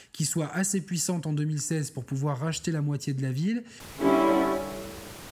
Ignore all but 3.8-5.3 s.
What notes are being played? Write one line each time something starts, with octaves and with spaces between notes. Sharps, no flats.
D3 G3 C#4 E4